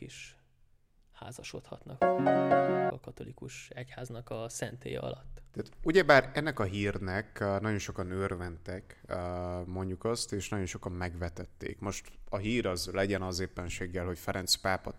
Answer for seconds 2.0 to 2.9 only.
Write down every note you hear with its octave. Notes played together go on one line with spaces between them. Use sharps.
F#3 C#5 F5
C#3
D#5 F#5
F#3
F#3 C#5 F5
F#3